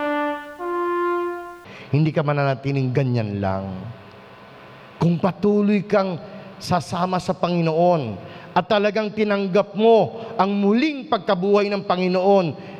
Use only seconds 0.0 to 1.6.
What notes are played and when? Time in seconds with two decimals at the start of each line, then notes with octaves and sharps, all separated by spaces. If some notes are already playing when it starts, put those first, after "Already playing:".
Already playing: D4
0.60 F4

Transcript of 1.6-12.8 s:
Hindi ka mananatiling ganyan lang. Kung patuloy kang sasama sa Panginoon at talagang tinanggap mo ang muling pagkabuhay ng Panginoon